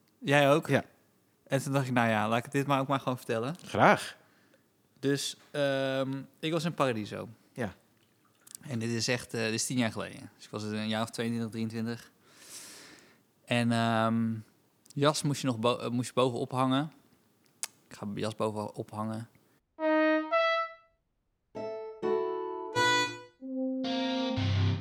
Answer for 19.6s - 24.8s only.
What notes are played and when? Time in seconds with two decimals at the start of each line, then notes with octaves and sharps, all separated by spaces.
19.80 D#4
20.32 E5
21.55 A4 E5
22.02 E4 F#4 A4
22.76 B2 D4 F4 B4
23.43 C4
23.85 A#3
24.37 G2 C3 E3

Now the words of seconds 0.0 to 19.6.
Jij ook? Ja. En toen dacht ik, nou ja, laat ik dit maar ook maar gewoon vertellen. Graag. Dus ehm, ik was in Paradiso. Ja. En dit is echt, eh, dit is tien jaar geleden. Dus ik was een jaar of 22, 23. En ehm, jas moest je nog bo- eh, moest je boven ophangen. Ik ga mijn jas boven ophangen.